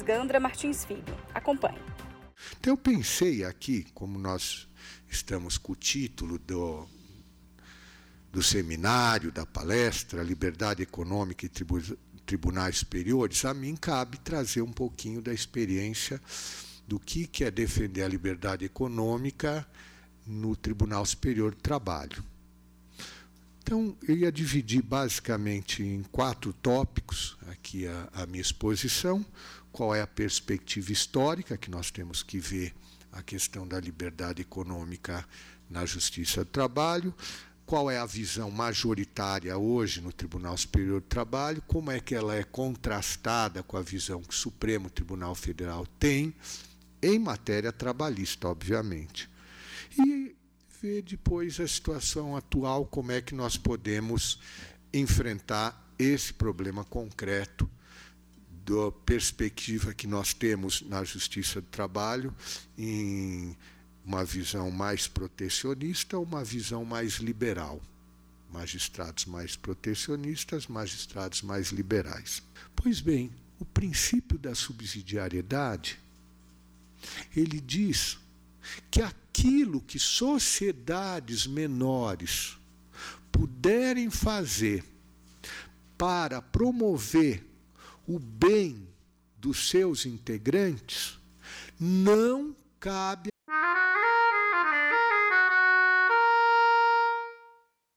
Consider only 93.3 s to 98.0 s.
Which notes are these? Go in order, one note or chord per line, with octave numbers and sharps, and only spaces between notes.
D#4
F4
F#4
G#4
A#4
G#4
F4
D#4
D4
A#4
G#4
F#4
F#4
A#4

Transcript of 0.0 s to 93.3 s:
Gandra Martins Filho. Acompanhe. Então, eu pensei aqui, como nós estamos com o título do do seminário, da palestra, Liberdade Econômica e Tribu Tribunais Superiores, a mim cabe trazer um pouquinho da experiência do que, que é defender a liberdade econômica no Tribunal Superior do Trabalho. Então, eu ia dividir basicamente em quatro tópicos aqui a, a minha exposição. Qual é a perspectiva histórica que nós temos que ver a questão da liberdade econômica na Justiça do Trabalho, qual é a visão majoritária hoje no Tribunal Superior do Trabalho, como é que ela é contrastada com a visão que o Supremo Tribunal Federal tem em matéria trabalhista, obviamente. E ver depois a situação atual, como é que nós podemos enfrentar esse problema concreto da perspectiva que nós temos na Justiça do Trabalho em uma visão mais protecionista ou uma visão mais liberal. Magistrados mais protecionistas, magistrados mais liberais. Pois bem, o princípio da subsidiariedade, ele diz que aquilo que sociedades menores puderem fazer para promover o bem dos seus integrantes, não cabe